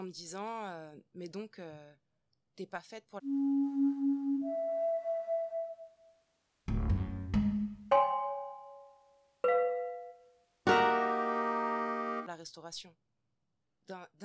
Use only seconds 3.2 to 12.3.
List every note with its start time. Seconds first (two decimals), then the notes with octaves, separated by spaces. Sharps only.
3.23 C#4
4.43 E5
6.68 D1
6.90 F#2
7.34 G#3
7.91 C#5 G5 G#5 C6
9.44 B4 F5
10.67 A#3 D#4 F#4 G4 A#4 E5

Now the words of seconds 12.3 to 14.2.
la restauration. D'un